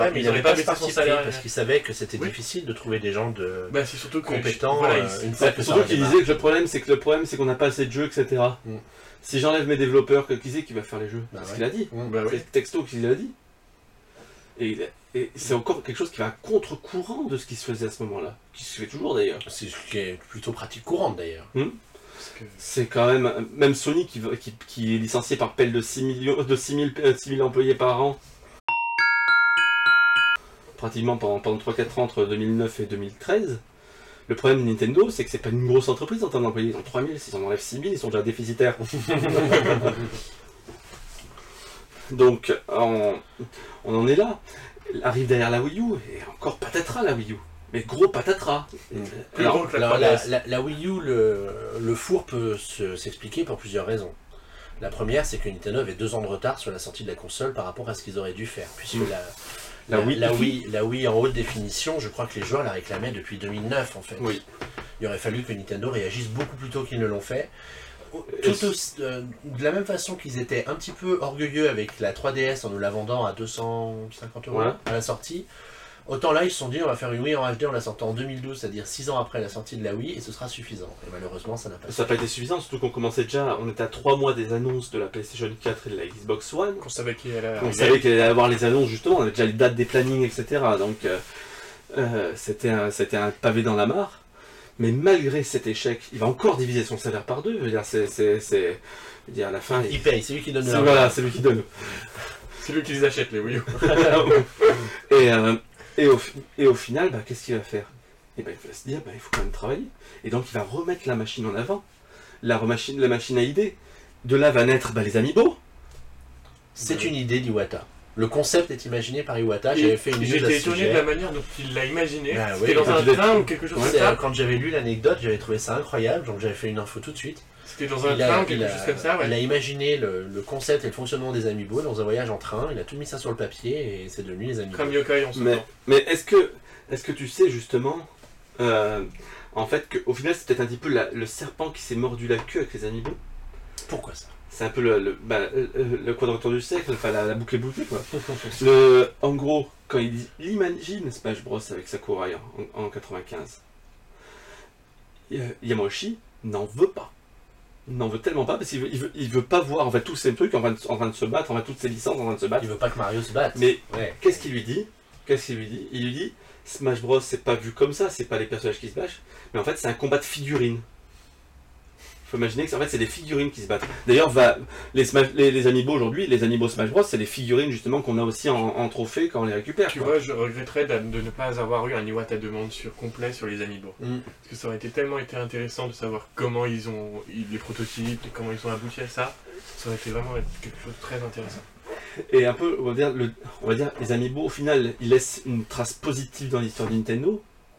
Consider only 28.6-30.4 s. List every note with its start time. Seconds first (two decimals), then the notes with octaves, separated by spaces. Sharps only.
28.68 A#5
28.98 F6 G#6 C#7
29.28 F6
29.57 G#6 D#7 F#7
29.86 F6
30.16 G#6 D#7 F#7